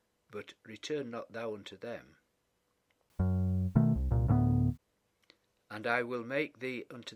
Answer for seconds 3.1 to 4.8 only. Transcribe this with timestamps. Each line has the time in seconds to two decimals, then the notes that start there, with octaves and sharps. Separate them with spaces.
3.20 F#2
3.75 B2 D#3 A3
3.95 C2
4.11 C2 A#2
4.28 D2 A2 G#3 B3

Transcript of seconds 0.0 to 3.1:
but return not thou unto them.